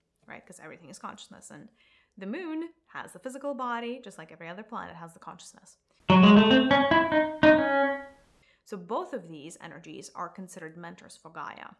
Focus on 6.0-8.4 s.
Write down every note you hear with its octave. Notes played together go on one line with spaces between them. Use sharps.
F#3
G#3
A3
C4
C#4
E4
D#4
D#4
C#4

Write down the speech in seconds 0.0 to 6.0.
right? Because everything is consciousness. And the moon has the physical body, just like every other planet has the consciousness.